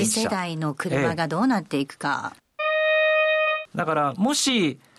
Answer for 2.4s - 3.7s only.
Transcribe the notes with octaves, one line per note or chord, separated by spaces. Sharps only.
D#5
D#5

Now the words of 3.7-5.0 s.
えー、だから、もし、